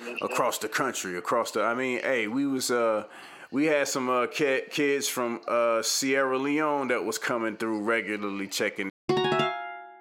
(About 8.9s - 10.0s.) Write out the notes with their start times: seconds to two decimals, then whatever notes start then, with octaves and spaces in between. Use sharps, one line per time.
9.09 F#4
9.17 A#5
9.24 G#5
9.32 E5
9.39 F5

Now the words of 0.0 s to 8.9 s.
across the country, across the. I mean, hey, we was uh. We had some uh, kids from uh, Sierra Leone that was coming through regularly checking